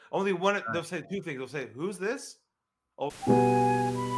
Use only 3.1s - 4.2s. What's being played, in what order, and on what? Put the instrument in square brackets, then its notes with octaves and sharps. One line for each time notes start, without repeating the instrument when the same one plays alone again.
[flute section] G5
[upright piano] B2 G3 B3 [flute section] G#5
[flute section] B5